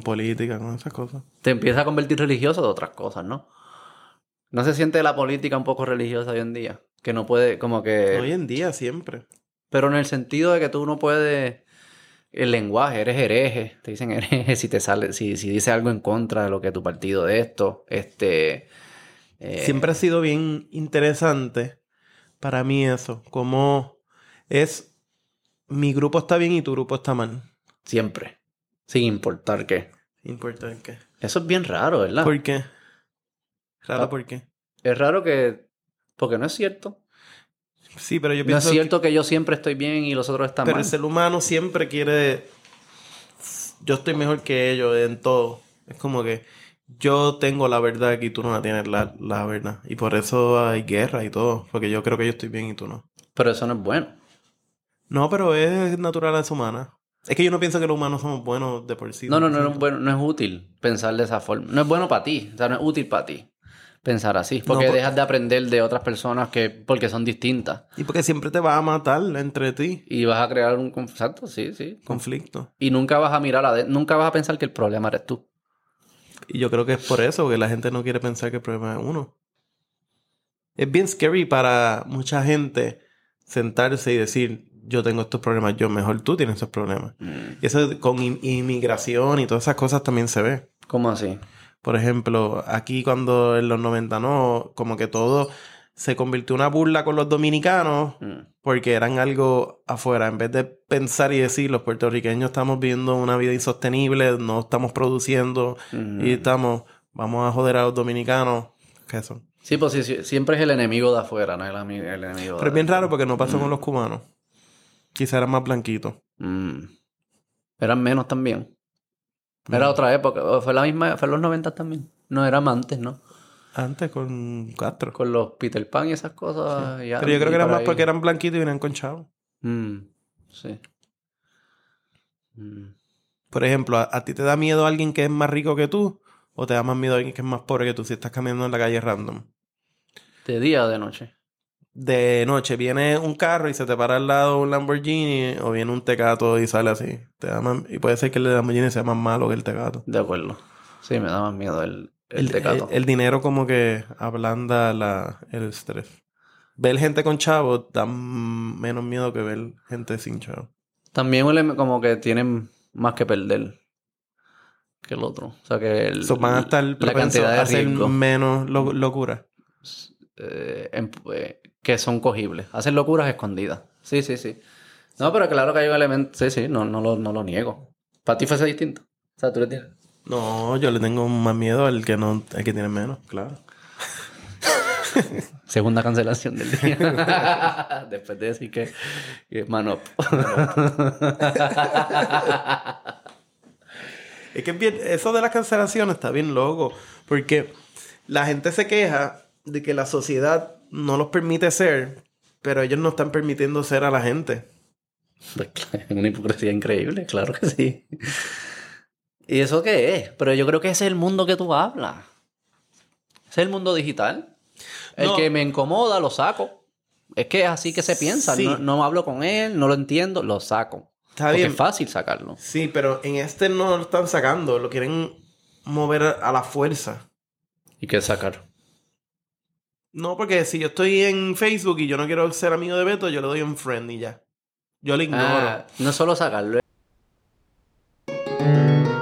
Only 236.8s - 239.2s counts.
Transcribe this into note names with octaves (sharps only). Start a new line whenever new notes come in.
C#5
G#4
D3
B2
C#6
A#4